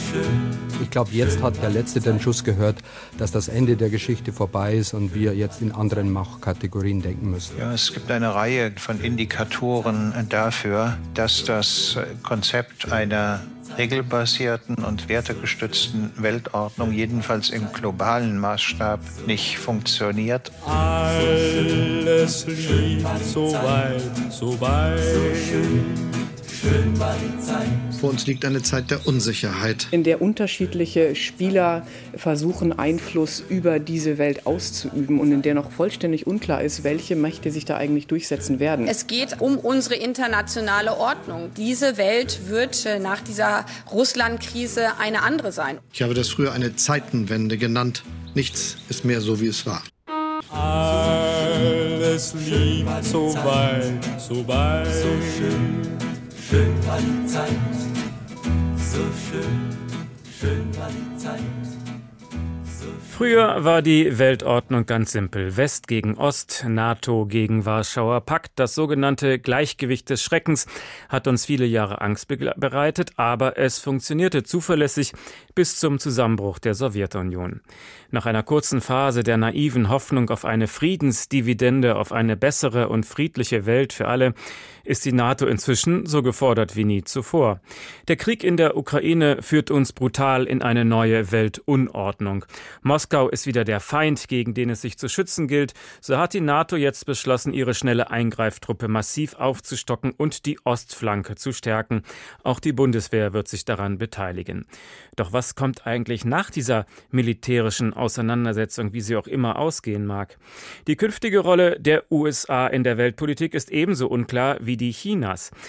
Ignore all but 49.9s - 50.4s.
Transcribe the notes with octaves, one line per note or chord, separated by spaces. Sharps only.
D#4